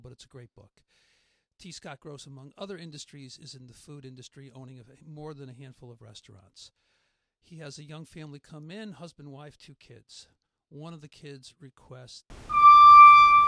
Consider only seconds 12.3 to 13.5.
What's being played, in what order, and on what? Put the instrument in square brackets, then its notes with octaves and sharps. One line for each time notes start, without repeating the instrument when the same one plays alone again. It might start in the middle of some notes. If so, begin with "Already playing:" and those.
[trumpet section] D6